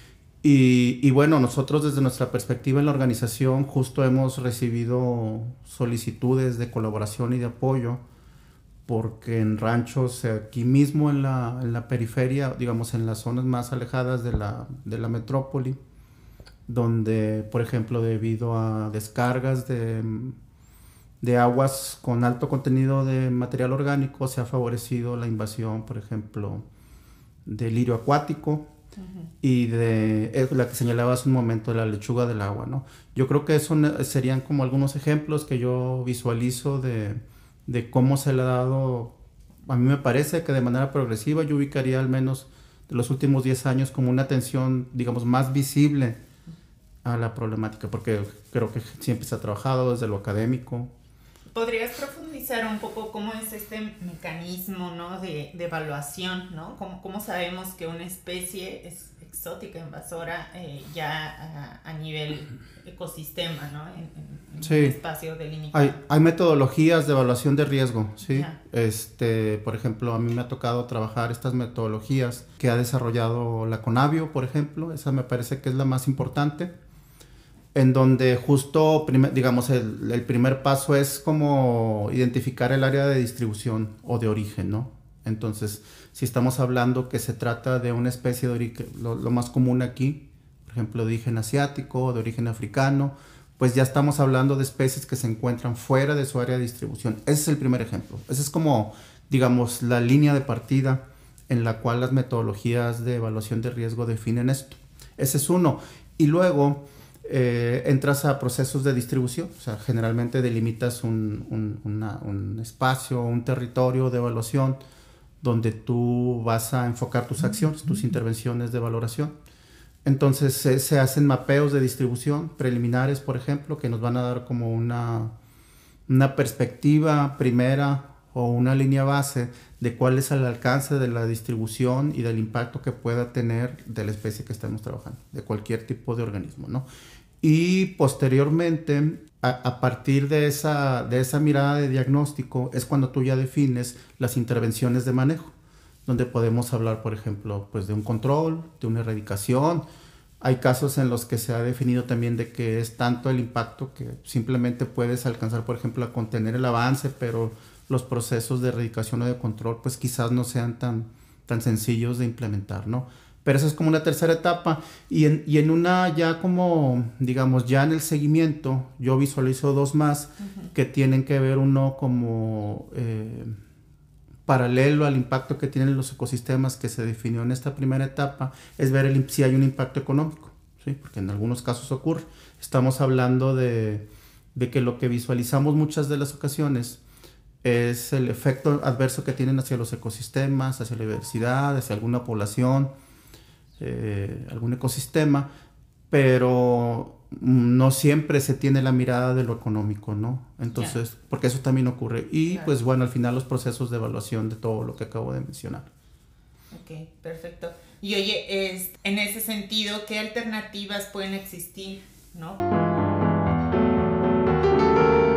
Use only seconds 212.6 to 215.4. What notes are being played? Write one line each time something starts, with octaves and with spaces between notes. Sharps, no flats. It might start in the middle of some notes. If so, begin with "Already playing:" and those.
Already playing: G2 F4
E3 G#3
G2
E3 G#3
E2
B2 F#3 A3
E2
B2 F#3 A3
D#2 F#4
G4
C#3 F#3 A3
A4
D#2 A#4
A#4
A3